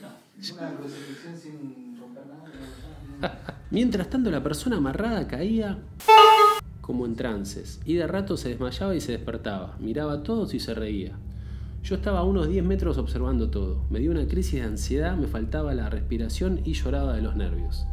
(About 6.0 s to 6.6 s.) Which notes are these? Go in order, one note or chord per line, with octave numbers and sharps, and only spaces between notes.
A4
G#4
A4
G#4